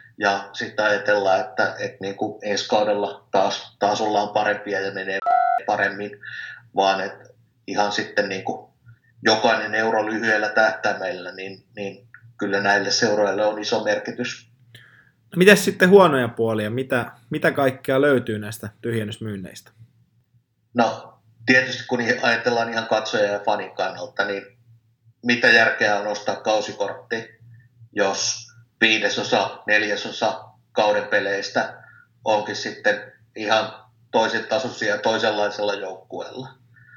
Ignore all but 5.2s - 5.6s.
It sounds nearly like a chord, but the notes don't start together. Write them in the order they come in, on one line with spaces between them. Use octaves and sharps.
E6 F5 F#5